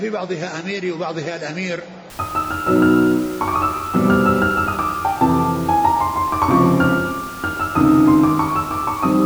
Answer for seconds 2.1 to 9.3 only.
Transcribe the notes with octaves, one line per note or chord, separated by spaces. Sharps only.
D#6
E6
F6
B2 F#3 B3 D#4 E6
F6
C#6
D6
D#6
E6
C2 B2 G3 C4 E6
F6
E6
F6
E6
D#6
D6
G5
F2 C3 E3 A5
G#5
A#5
C6
C6
D6
C#6
C#2 C3 F3 D6
F6
F6
E6
C#2 C3 D#3 D#6
C6
D6
C#6
E6
D6
C#6
D#3 G3 C4 D#6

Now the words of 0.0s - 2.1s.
في بعضها أميري وبعضها الأمير